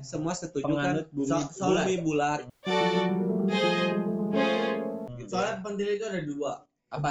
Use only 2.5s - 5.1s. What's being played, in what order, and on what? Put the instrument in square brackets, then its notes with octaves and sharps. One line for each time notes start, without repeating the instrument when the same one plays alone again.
[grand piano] F#3 [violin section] F#4 A4 D5
[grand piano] F3
F#3
G3
A#3
A3
G3
[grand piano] A3 [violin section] G#4 C5 D#5
[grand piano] F3
G3
G#3
A3
G#3
[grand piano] A3 [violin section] C#4 F4 G#4 C5
[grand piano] A#3